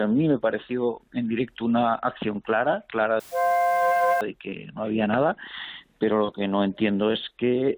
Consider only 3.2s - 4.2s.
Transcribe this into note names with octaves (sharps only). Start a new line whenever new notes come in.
C5 F5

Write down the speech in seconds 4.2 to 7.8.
de que no había nada, pero lo que no entiendo es que